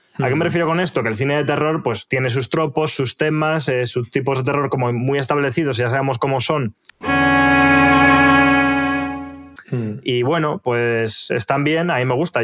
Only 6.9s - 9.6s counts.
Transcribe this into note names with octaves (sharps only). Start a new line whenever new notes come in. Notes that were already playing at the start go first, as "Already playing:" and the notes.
E2 D3 C#4 F#5 G#5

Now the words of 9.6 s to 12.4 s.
Mm, Y bueno, pues están bien, a mí me gusta.